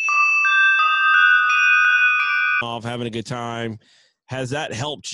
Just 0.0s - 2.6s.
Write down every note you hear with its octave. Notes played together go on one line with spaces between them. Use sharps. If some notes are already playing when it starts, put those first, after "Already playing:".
Already playing: E7
D6
G6
D#6
F#6
D#6 D#7
F#6
D6 D7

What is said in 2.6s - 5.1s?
off, having a good time. Has that helped